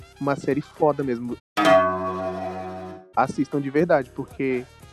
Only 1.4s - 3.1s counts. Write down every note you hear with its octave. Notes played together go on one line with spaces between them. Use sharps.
G#2
F#2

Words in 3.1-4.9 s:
Assistam de verdade, porque